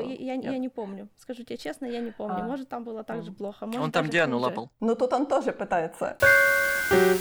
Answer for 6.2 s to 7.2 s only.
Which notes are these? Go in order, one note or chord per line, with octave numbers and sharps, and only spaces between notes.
C#5 F#6 G6 C7
F#3 G4